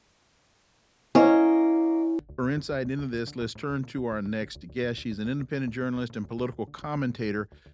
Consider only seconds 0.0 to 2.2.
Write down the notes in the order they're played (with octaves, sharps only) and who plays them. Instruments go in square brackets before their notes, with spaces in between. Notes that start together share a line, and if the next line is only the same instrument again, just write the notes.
[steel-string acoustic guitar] A#3 D#5 [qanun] C#4 [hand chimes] E4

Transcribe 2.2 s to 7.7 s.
For insight into this, let's turn to our next guest. She's an independent journalist and political commentator,